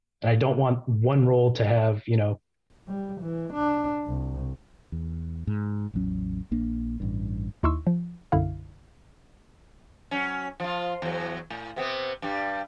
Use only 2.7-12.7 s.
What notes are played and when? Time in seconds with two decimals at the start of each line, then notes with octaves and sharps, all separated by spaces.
2.88 G3
3.21 E3
3.53 D4
4.06 C2
4.92 E2
5.47 G#2
5.94 A1 E2 F#3 C#4
6.51 A#1 A#3 D4
7.00 A1 G2
7.63 D#2 D#4 E4 C6 C#6 E6
7.87 F3
8.32 B1 F#2 D3 E4 F5
10.11 F#3 C#4
10.60 F3 F4
11.02 E2 F#3
11.50 A2
11.76 C3 B3 C4
12.22 G2 G3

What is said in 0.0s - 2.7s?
And I don't want one role to have, you know,